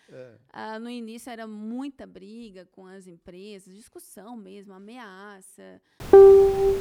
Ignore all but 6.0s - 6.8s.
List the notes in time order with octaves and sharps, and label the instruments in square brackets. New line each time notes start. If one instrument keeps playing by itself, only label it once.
[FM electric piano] G4